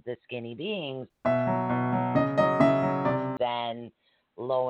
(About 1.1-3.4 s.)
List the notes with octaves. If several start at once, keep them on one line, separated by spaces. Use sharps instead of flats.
B2 E5
F#3
B2
F#3
C#3 D#5
F#3 D#5
C#3 E5
F#3
C3 D5